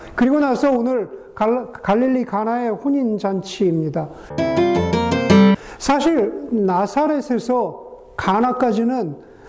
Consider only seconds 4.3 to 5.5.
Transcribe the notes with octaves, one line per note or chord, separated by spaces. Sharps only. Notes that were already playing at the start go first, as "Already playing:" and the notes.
Already playing: D2
C3 E4
G3 F4
F2 A4
A#3 A#4
C3 C5
G3 A4